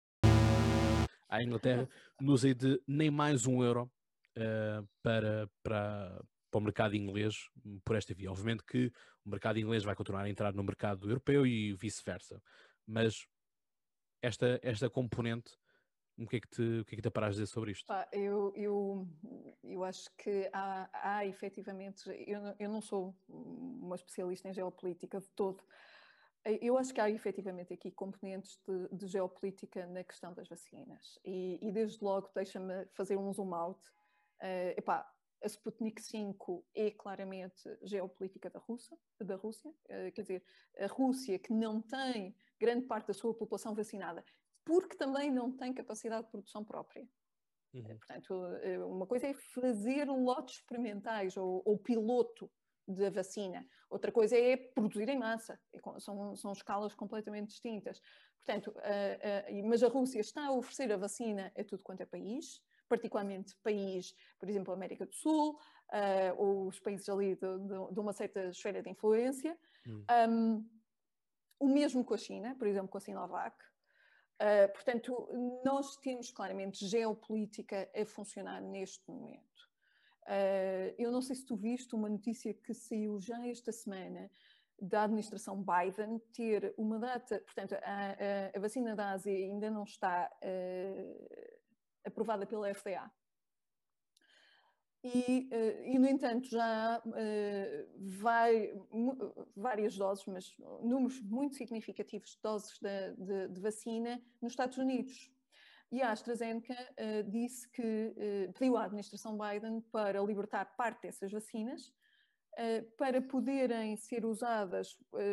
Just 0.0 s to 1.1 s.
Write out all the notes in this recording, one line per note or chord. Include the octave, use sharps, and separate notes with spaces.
D#2 A2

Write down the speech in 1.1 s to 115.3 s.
à Inglaterra, no uso de nem mais um euro uh, para, para, para o mercado inglês por esta via. Obviamente que o mercado inglês vai continuar a entrar no mercado europeu e vice-versa, mas esta, esta componente, o que é que te, o que é que te a dizer sobre isto? eu, eu, eu acho que há, há efetivamente, eu não, eu não sou uma especialista em geopolítica de todo, eu acho que há efetivamente aqui componentes de, de geopolítica na questão das vacinas e, e desde logo deixa-me fazer um zoom out. Uh, epá, a Sputnik 5 é claramente geopolítica da Rússia, da Rússia, uh, quer dizer, a Rússia que não tem grande parte da sua população vacinada, porque também não tem capacidade de produção própria. Uhum. Uh, portanto, uh, uma coisa é fazer lotes experimentais ou, ou, piloto da vacina, outra coisa é produzir em massa, é são, são escalas completamente distintas. Portanto, mas a Rússia está a oferecer a vacina a tudo quanto é país, particularmente país, por exemplo, América do Sul, uh, ou os países ali de, de, de, uma certa esfera de influência. Hum. Um, o mesmo com a China, por exemplo, com a Sinovac. Uh, portanto, nós temos claramente geopolítica a funcionar neste momento. Uh, eu não sei se tu viste uma notícia que saiu já esta semana da administração Biden ter uma data, portanto, a, a, a vacina da Ásia ainda não está uh, aprovada pela FDA. E, uh, e, no entanto, já há uh, vai, várias doses, mas números muito significativos de doses de, de, de vacina nos Estados Unidos. E a AstraZeneca uh, disse que pediu à administração Biden para libertar parte dessas vacinas para poderem ser usadas